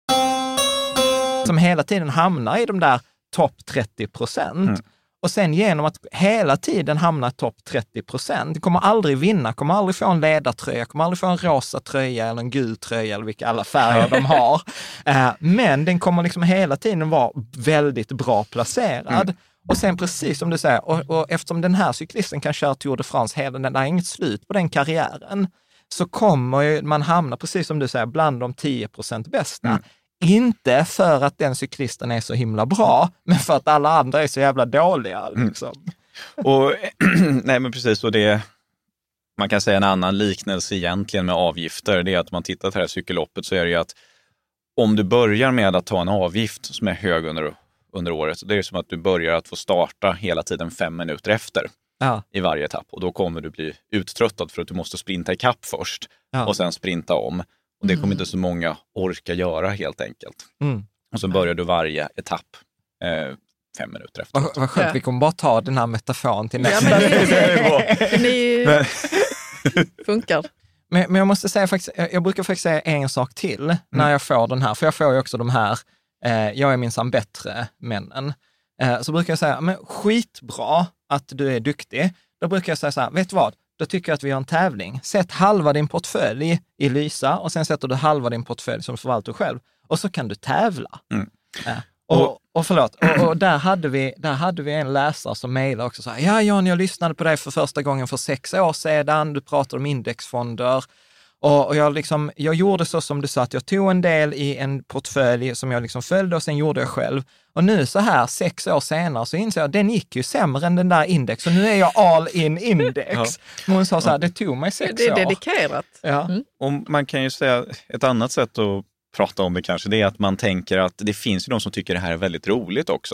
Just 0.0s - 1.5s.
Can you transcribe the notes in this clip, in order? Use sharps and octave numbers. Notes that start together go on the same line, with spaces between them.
C4
C#5
C4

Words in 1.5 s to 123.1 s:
som hela tiden hamnar i de där topp 30 procent. Mm. Och sen genom att hela tiden hamna topp 30 procent, kommer aldrig vinna, kommer aldrig få en ledartröja, kommer aldrig få en rosa tröja eller en gul tröja eller vilka alla färger de har. Eh, Men den kommer liksom hela tiden vara väldigt bra placerad. Mm. Och sen precis som du säger, och, och eftersom den här cyklisten kan köra Tour de France hela, den- det är inget slut på den karriären, så kommer ju man hamna, precis som du säger, bland de 10 procent bästa. Mm. Inte för att den cyklisten är så himla bra, men för att alla andra är så jävla dåliga. Mm. Liksom. Och, nej men precis, och det, man kan säga en annan liknelse egentligen med avgifter, det är att om man tittar på det här cykelloppet så är det ju att om du börjar med att ta en avgift som är hög under, under året, det är som att du börjar att få starta hela tiden fem minuter efter Ja, i varje etapp och då kommer du bli uttröttad för att du måste sprinta ikapp först ja. och sen sprinta om. Och det kommer Mm. inte så många orka göra helt enkelt. Mm. Och så börjar du varje etapp eh, fem minuter efter. Vad, vad skönt, Ja. vi kommer bara ta den här metaforen till Ja, nästa. men Det ni Men- funkar. Men, men jag måste säga faktiskt, jag jag brukar faktiskt säga en sak till när jag får den här, för jag får ju också de här, eh, jag är minsann bättre männen. Eh, så brukar jag säga, men skitbra att du är duktig. Då brukar jag säga så här, vet du vad? Då tycker jag att vi gör en tävling. Sätt halva din portfölj i Lysa och sen sätter du halva din portfölj som förvaltar själv. Och så kan du tävla. Mm. Eh, och, och förlåt, och, och där, hade vi, där hade vi en läsare som mejlade också så här, ja Jan, jag lyssnade på dig för första gången för sex år sedan, du pratade om indexfonder. Och, och jag, liksom, jag gjorde så som du sa, att jag tog en del i en portfölj som jag liksom följde och sen gjorde jag själv. Och nu så här sex år senare så inser jag att den gick ju sämre än den där index, så nu är jag all in index. Ja. Men hon sa så här, det tog mig sex Det är år. dedikerat. Ja. Mm. Och man kan ju säga, ett annat sätt att prata om det kanske, det är att man tänker att det finns ju de som tycker det här är väldigt roligt också.